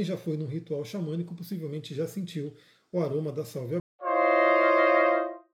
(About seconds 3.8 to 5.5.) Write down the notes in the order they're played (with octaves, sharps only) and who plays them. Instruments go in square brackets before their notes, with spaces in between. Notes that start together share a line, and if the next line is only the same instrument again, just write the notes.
[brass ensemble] E4 F4 C5 C#5 D#5 F5